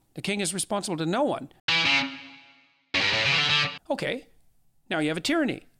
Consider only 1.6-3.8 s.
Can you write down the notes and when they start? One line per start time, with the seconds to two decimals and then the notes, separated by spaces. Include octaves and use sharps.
1.69 E3
1.86 C#3
2.95 F#2
3.01 G2
3.13 A2
3.25 C#3
3.32 E3
3.38 D3
3.50 D3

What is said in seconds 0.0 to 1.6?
The king is responsible to no one.